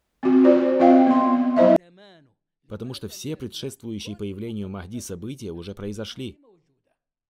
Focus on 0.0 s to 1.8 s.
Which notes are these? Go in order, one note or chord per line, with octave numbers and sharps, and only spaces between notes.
C4 F#4
F4 F#4 C5 D5
C4 F4 D#5 F5 G5
B3 C6
F#3 E4 C5 D#5 E5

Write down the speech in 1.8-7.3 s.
потому что все предшествующие появлению Махди события уже произошли.